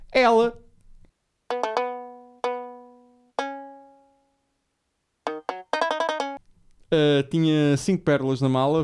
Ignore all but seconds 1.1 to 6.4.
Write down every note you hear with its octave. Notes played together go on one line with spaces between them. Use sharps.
B3
A3
B3
B3
C#4
D#3
F#3
D#4
E4
D#4
E4
D#4
C#4